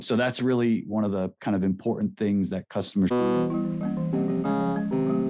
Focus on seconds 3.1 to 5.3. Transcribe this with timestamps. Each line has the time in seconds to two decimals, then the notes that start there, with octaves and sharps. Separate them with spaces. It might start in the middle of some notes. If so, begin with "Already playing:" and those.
Already playing: B2
3.18 G3 B3 E4
3.34 E3
3.50 G3 B3 E4
3.65 E3
3.81 G3 A#3 C#4
3.97 E3
4.13 C3 G3 A#3 C#4
4.28 C3 F3
4.44 C#3 G#3 C#4
4.60 F3
4.76 G#3 C#4
4.91 C3 D#3
5.07 F#3 A3